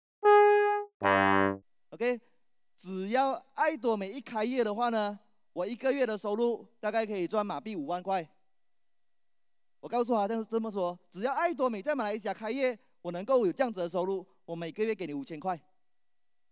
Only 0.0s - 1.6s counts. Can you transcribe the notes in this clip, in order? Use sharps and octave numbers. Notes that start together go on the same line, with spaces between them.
G#4
G2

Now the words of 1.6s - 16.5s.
，OK，只要爱多美一开业的话呢，我一个月的收入大概可以赚马币五万块。我告诉他这是这么说，只要爱多美在马来西亚开业，我能够有这样子的收入，我每个月给你五千块